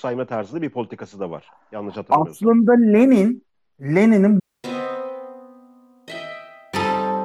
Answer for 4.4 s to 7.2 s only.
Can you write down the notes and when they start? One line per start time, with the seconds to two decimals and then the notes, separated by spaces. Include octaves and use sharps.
4.64 B3 C4 D#5
6.08 D#5 E5 G5
6.73 G3 C4 D#4 A4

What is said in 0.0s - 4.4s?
sayma tarzı bir politikası da var. Yanlış hatırlamıyorsam. Aslında Lenin Lenin'in